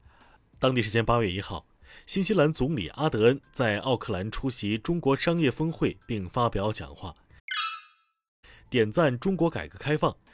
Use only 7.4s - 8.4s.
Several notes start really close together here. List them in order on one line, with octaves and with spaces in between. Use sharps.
C7 F#6 G#6 D#6 E6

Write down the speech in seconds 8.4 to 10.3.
点赞中国改革开放，